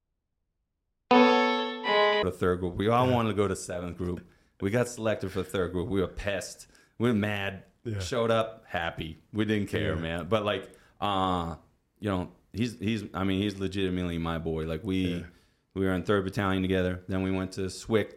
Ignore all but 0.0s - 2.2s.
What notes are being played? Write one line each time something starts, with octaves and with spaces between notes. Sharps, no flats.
B3 A4 C#5
G#3 B5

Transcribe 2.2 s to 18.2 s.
to third group. We all wanted to go to seventh group. We got selected for third group. We were pissed. We were mad. Yeah. Showed up happy. We didn't care, Yeah. man. But like, uh, you know, he's he's. I mean, he's legitimately my boy. Like we we were in third battalion together. Then we went to Swick